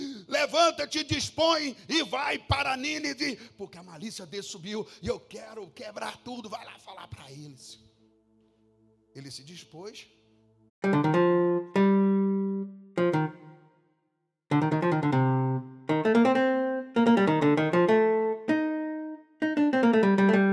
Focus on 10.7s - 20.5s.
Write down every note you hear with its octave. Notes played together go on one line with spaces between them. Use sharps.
G3
D3
D#3
F3
G3
F3
D#3
D3
D#3
D#3
F3
D#3
D3
C3
D#3
A3
A#3
C4
C4
A#3
A#3
G3
D#3
D3
D#3
F3
A3
D#4
D#4
D4
C4
A#3
A3
G3
G3
A3
G3